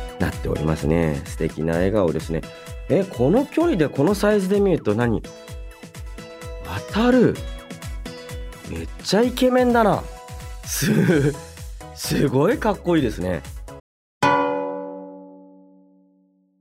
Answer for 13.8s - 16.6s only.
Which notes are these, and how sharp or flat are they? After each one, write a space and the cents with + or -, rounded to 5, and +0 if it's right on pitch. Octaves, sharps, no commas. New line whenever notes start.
F#3 +0 D4 -45 B4 +0